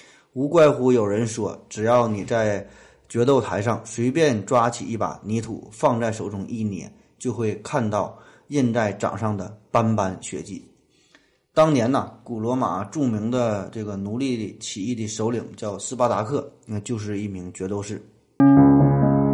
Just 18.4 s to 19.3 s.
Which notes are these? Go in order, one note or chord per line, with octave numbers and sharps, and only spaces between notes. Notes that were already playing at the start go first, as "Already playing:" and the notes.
Already playing: C#3 C#4
C#2
C#3
G#3